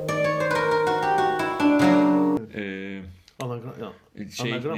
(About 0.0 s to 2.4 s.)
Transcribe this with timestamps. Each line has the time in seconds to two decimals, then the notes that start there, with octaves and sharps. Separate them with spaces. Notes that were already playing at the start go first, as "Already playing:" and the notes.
Already playing: D#3 C5
0.08 D5
0.24 C#5
0.40 C5
0.51 A#4 B4
0.71 A#4
0.87 F#4
1.02 G4
1.18 F#4
1.39 E4
1.60 D4
1.79 C#3 F#3 A#3